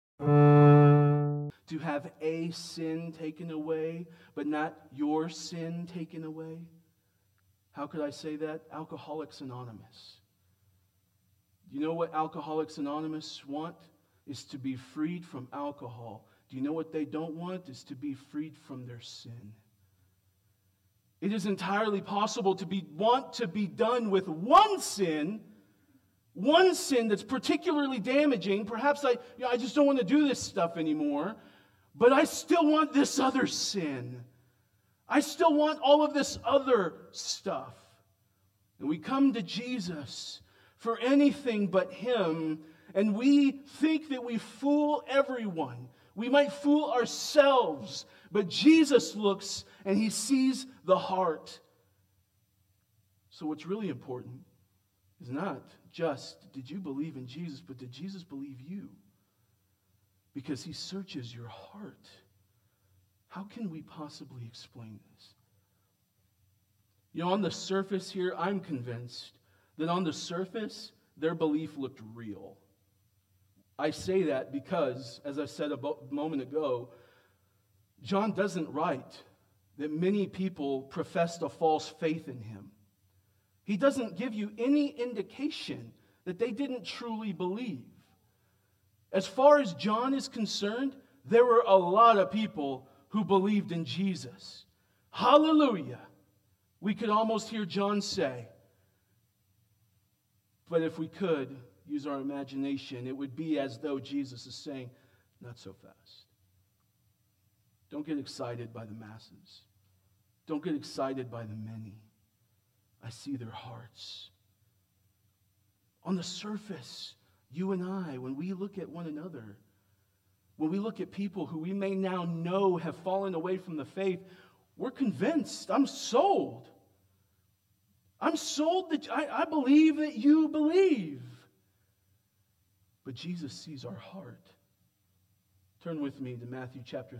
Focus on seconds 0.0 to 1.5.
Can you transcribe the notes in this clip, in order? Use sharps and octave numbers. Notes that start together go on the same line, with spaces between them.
D3